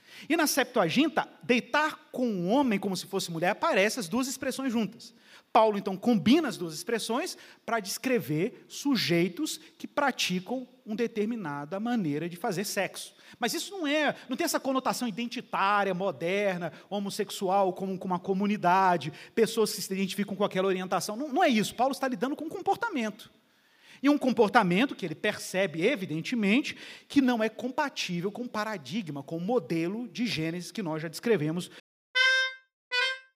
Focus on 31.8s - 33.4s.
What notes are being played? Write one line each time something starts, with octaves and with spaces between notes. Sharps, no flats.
C5
B4
C5